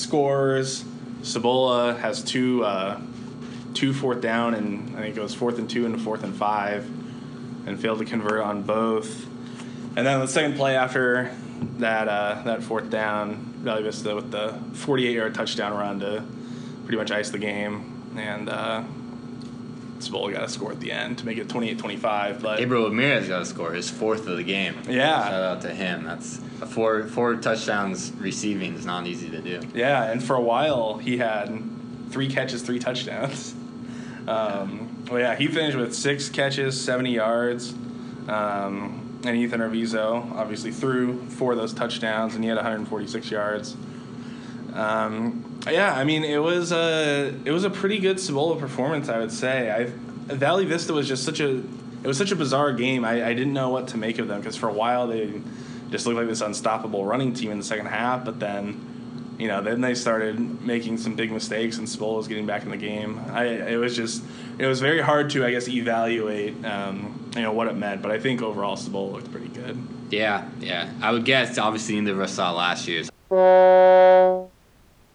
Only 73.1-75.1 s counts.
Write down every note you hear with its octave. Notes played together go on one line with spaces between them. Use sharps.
F#3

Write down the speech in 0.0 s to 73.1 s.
scores. Cibola has two uh, two fourth down, and I think it goes fourth and two into fourth and five, and failed to convert on both. And then the second play after that uh, that fourth down, Valley Vista with the 48 yard touchdown run to pretty much ice the game, and uh, Cibola got a score at the end to make it 28-25. But Gabriel Ramirez got a score, his fourth of the game. Yeah. shout out to him. That's four four touchdowns receiving is not easy to do. yeah, and for a while he had three catches, three touchdowns. Um, well, yeah, he finished with six catches, 70 yards. Um, and Ethan Arvizo obviously threw four of those touchdowns, and he had 146 yards. Um, yeah, I mean it was a it was a pretty good Cibola performance, I would say. I Valley Vista was just such a it was such a bizarre game. I, I didn't know what to make of them because for a while they just looked like this unstoppable running team in the second half, but then you know then they started making some big mistakes and Cibola was getting back in the game. I it was just it was very hard to I guess evaluate um, you know what it meant, but I think overall Cibola looked pretty good. Yeah, yeah. I would guess obviously neither of us saw last year's.